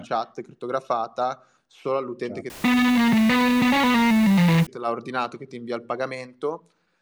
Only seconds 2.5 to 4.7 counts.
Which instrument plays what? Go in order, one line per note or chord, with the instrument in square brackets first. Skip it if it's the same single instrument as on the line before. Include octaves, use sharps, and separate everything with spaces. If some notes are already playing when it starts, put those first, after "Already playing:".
[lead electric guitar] B3
A#3
A3
B3
B3
C#4
B3
A#3
A3
G3
F3
E3